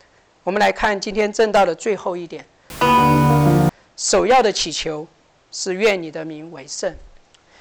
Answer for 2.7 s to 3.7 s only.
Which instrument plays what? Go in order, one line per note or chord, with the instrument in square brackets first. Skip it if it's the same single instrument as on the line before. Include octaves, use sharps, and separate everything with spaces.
[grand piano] D#2 [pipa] B3
[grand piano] D3
D3
A#3
F3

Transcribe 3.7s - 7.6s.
首要的祈求是愿你的名为圣，